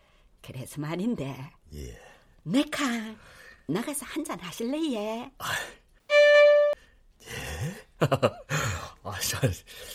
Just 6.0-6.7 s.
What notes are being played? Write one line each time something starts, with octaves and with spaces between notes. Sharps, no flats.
D5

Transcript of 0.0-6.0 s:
그래서 말인데. 예. 네카, 나가서 한잔 하실래, 예? 아,